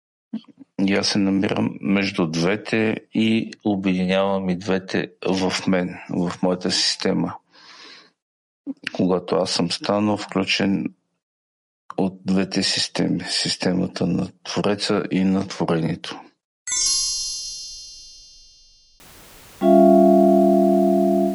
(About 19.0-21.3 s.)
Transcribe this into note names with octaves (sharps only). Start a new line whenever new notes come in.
G3 C#4 F4 E5 F5